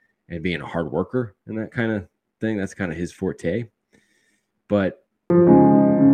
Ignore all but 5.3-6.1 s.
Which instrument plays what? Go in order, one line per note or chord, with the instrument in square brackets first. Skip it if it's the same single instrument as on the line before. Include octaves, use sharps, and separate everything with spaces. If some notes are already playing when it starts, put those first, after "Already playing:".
Already playing: [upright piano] F3
[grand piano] C#3 G#3 D#4
C#3